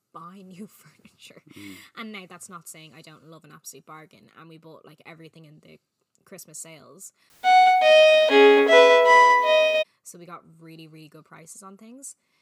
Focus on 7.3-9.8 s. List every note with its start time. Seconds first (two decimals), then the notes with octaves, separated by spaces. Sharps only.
7.44 F#5
7.82 D#5
8.30 C#4 G#4
8.68 B4 E5
9.06 B5
9.44 D#5